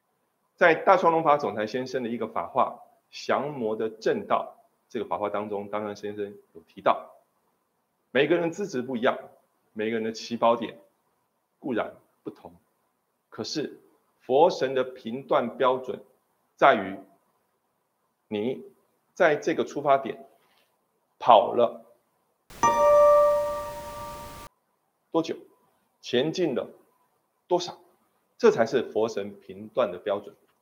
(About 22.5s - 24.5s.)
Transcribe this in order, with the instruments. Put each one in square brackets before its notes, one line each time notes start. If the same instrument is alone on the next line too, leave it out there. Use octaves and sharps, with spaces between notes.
[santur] D5 D6 [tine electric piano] A#5